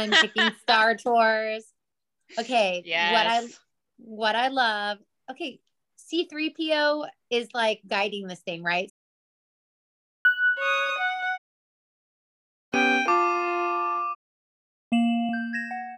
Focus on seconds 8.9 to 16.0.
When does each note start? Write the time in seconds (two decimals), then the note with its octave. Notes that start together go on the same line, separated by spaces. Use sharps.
10.25 F#6
10.58 C#5 D#6
10.99 F#5
12.74 B3 C#4 G4 G5 D#7
13.08 F4 A5 D6
14.92 A#3 F5 E7 F#7
15.29 A#3 G6
15.53 G#6 A#6 E7
15.71 F#5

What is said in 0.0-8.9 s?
I'm picking Star Tours. Okay. Yes. What I what I love. Okay. C3PO is like guiding this thing, right?